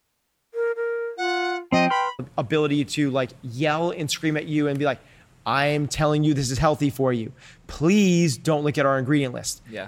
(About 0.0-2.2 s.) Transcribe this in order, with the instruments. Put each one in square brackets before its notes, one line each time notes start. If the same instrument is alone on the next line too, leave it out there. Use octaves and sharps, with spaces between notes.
[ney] A#4
A#4
[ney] F4 [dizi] F#5
[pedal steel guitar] F3 C4 [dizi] D#5 [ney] G5
[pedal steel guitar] B4 C6 F6 [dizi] B5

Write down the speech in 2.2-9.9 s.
ability to like yell and scream at you and be like, "I'm telling you this is healthy for you. Please don't look at our ingredient list." Yeah.